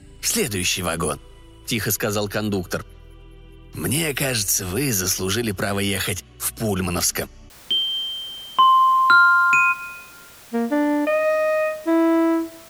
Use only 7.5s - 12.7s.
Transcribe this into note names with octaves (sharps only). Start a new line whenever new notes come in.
G7
C6
F6
D#7
A#3
D4
D#5
E4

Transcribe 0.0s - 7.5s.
в следующий вагон»,– тихо сказал кондуктор. «Мне кажется, вы заслужили право ехать в Пульмановском.